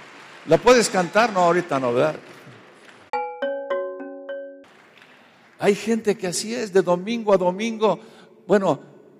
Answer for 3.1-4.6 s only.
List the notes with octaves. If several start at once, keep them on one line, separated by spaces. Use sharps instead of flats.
B4 G#5
C#4 C#5
F#4 C#5
C#4
C#5